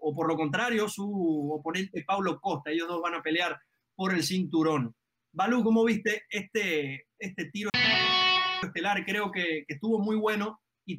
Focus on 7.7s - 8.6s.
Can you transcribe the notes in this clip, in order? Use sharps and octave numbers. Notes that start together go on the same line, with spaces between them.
B3
A3
F#4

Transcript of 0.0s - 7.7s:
o por lo contrario, su oponente Paulo Costa. Ellos dos van a pelear por el cinturón. Balú, ¿cómo viste este, este tiro